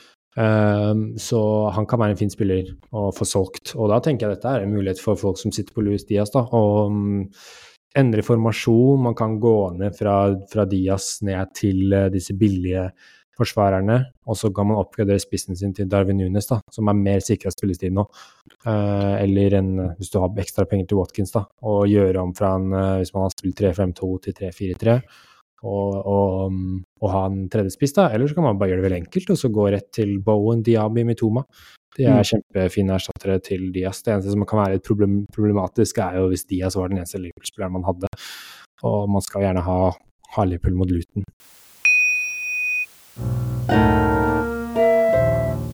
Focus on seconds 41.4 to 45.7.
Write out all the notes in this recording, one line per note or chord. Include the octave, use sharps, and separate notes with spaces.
D#7
B1 G#2
C#2 F#2 A2 D#4 A#4 F#5
A#3
A#4 E5
A#1 D#2 C5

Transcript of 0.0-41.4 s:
Um, så han kan være en fin spiller å få solgt. Og da tenker jeg dette er en mulighet for folk som sitter på Louis Diaz, da, å um, endre formasjon. Man kan gå ned fra, fra Diaz ned til uh, disse billige forsvarerne, og så kan man oppgradere spissen sin til Darwin Nunes, da, som er mer sikra spillestid nå. Uh, eller en, hvis du har ekstra penger til Watkins, da, og gjøre om fra en, uh, hvis man har spilt 3-5-2 til 3-4-3 og, og, og ha en tredjespiss, da. Eller så kan man bare gjøre det veldig enkelt og så gå rett til Bowen, Diaby, Mitoma. De er mm. kjempefine erstattere til Diaz. Det eneste som kan være problem, problematisk, er jo hvis Diaz var den eneste Liverpool-spilleren man hadde. Og man skal gjerne ha, ha Liverpool mot Luton.